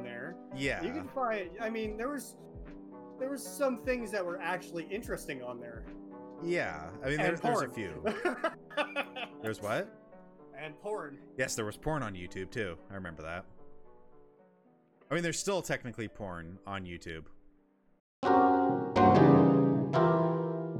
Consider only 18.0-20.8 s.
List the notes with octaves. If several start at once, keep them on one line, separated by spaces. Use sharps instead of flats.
C4 C#4 F#4 G4 A#4
G2 F#3 A#3 C#4 F#4 C5
C#3 E3 G3 D#4 G4 G#4
E3 E4 F4 G4 A#4